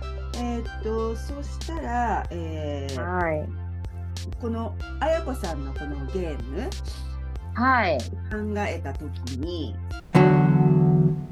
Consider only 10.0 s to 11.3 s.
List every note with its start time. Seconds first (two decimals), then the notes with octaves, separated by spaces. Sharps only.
10.15 E2 D3 F#3 F#4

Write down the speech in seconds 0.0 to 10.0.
えー、っと、そしたら、えー、はい。このあやこさんのこのゲーム。はい。考えたときに。